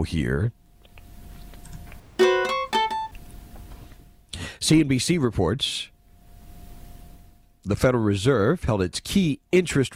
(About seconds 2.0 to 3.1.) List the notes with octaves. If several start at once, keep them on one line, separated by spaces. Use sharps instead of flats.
F#4 B4 C5
C5 C#6
A4 A5
A5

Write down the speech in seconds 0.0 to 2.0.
here.